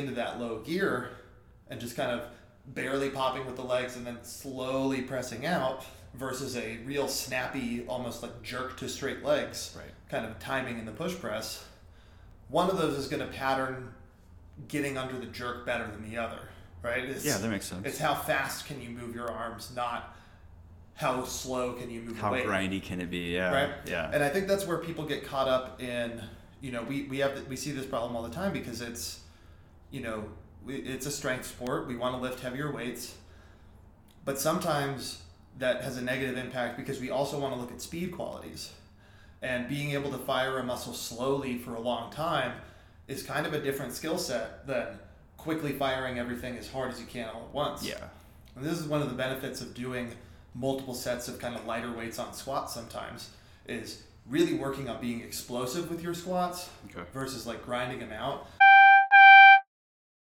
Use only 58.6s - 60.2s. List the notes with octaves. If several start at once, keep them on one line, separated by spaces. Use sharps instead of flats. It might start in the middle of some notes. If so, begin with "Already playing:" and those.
Already playing: G5
G5